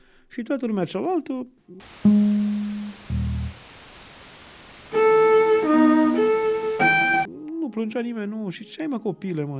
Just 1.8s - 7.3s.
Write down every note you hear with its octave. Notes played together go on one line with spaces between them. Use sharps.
G#3
D#1
A4
B3 D#4
A4
G5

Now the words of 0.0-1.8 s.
și toată lumea cealaltă